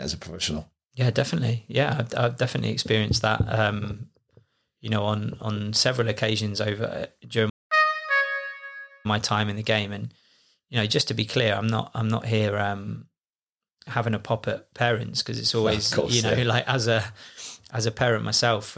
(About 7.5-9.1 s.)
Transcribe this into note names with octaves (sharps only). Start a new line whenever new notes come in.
D#5
C#5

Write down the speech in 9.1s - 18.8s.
my time in the game, and you know, just to be clear, I'm not I'm not here um, having a pop at parents because it's always course, you know yeah. like as a as a parent myself